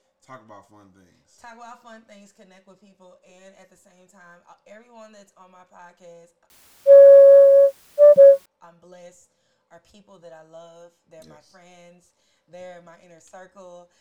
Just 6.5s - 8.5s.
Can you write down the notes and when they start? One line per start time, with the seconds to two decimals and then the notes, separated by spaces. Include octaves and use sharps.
6.87 C#5
7.99 D5
8.17 C#5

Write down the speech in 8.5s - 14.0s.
I'm blessed, are people that I love. They're my friends. They're my inner circle.